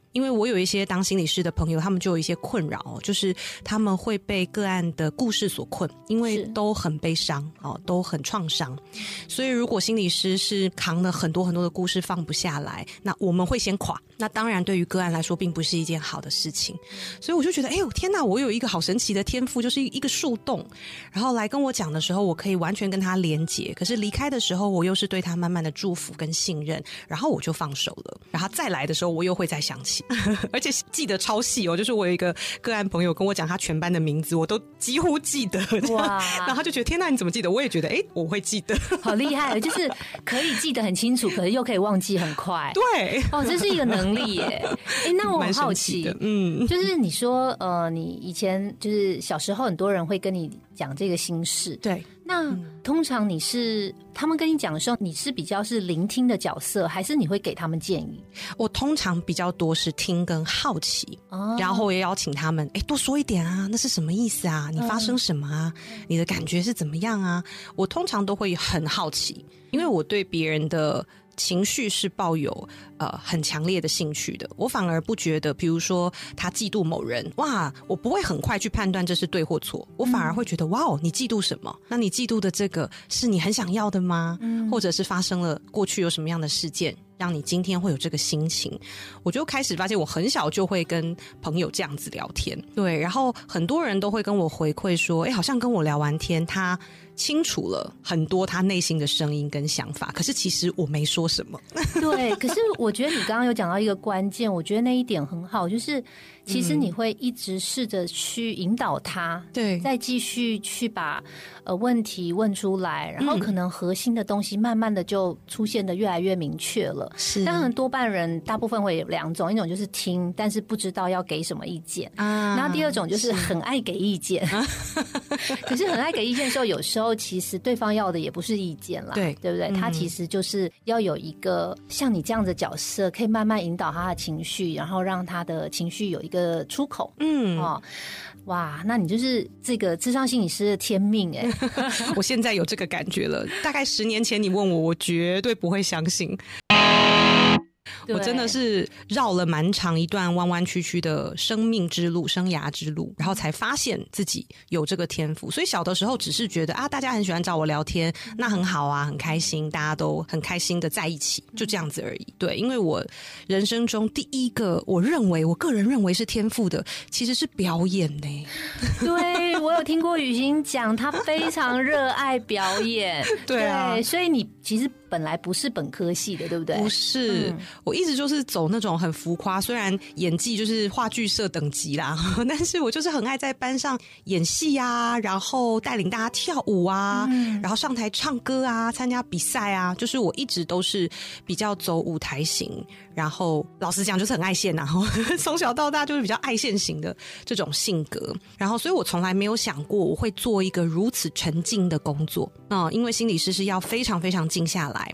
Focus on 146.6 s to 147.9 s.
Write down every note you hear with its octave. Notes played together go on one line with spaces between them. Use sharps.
E2 G#3